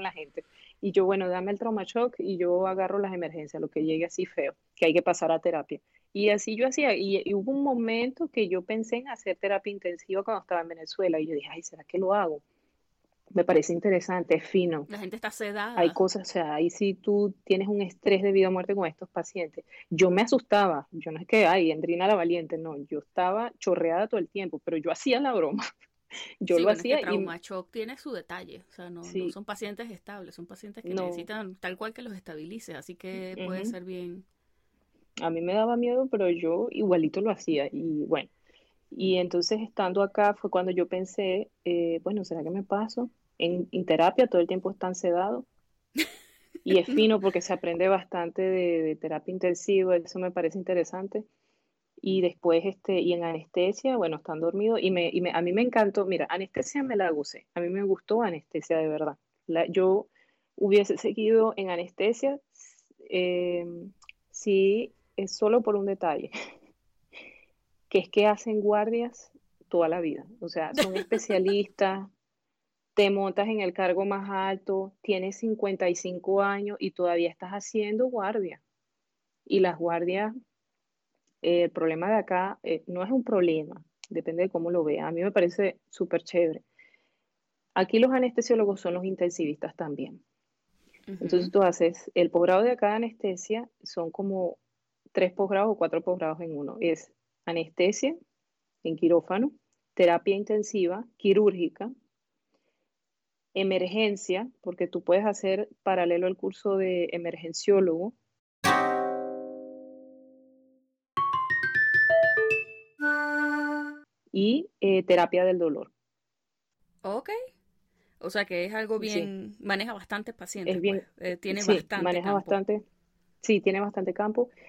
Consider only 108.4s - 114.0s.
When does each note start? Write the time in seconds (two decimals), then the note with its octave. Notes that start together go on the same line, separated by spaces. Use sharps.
108.64 C4 D#4 F#4 G4 C#5
111.17 C#6
111.33 C6
111.50 A#6
111.63 G6
111.75 A6
111.94 A6
112.10 E5
112.23 A6
112.37 A4
112.51 E7
113.00 D4 F#6